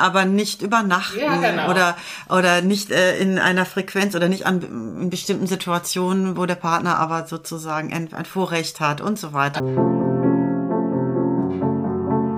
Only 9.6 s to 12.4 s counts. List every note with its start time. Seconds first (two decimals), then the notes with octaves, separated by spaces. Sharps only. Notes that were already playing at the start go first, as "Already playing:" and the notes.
Already playing: C3
9.77 F3 A3 C#4
10.00 C3
10.23 F3 A3 C#4
10.46 C3
10.69 F3 A3 C#4
10.92 C3
11.15 F3 A3 C#4
11.38 F#2
11.61 C#3 A3
11.84 F#2
12.07 C#3 A3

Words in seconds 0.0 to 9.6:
aber nicht übernachten ja, genau. oder oder nicht äh, in einer Frequenz oder nicht an in bestimmten Situationen, wo der Partner aber sozusagen ein, ein Vorrecht hat und so weiter.